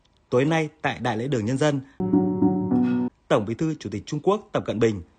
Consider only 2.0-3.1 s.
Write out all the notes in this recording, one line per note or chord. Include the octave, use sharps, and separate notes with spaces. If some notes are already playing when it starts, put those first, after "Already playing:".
Already playing: F#3
F#3
F#3
B2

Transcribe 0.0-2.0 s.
Tối nay tại Đại lễ đường Nhân dân,